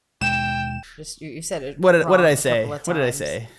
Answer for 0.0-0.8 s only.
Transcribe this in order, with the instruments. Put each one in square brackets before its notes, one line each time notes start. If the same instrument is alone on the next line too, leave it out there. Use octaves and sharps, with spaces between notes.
[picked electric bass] D#2 B2 G#3 [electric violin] G5 [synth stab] E7